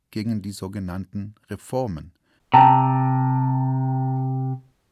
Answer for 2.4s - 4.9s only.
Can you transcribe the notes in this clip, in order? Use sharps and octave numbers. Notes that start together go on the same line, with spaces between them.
C3 G5 A5 A#5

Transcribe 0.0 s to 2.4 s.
gegen die sogenannten Reformen,